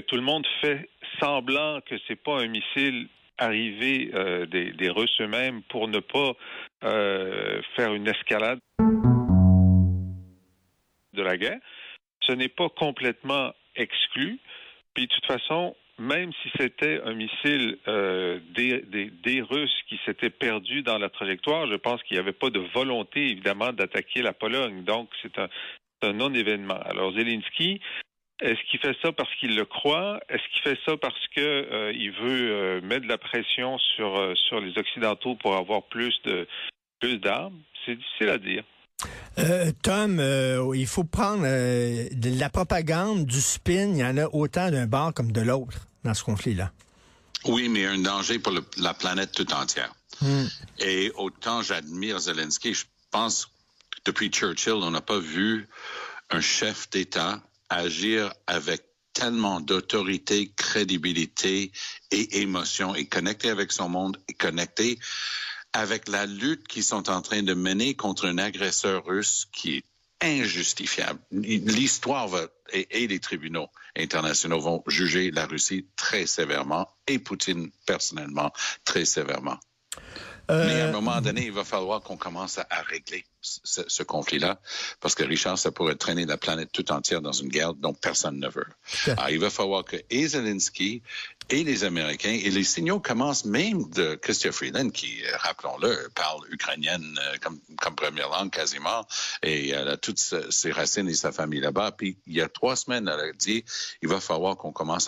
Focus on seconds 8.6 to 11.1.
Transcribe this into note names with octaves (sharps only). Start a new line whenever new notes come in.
A3
B2
F#2